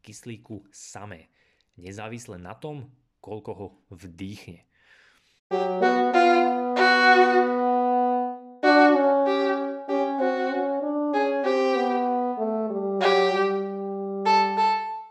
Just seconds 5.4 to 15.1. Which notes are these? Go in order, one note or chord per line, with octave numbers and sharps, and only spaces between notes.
F#3 G4
B3 F#4
B3 F4
F#4
D4 F#4
C#4
G4
C#4 G4
C4 F#4
C#4
D4
C#4 G#4
C4 G4
B3
A3
G3
F#3 G4
G3
A4
A4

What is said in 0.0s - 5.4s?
kyslíku samé, nezávisle na tom, koľko ho vdýchne.